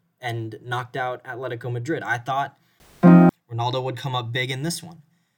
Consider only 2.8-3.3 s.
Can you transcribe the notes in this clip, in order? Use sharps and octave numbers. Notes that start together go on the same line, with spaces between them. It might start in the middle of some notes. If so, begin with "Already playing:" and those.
F3 C4 D#4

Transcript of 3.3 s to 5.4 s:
Ronaldo would come up big in this one.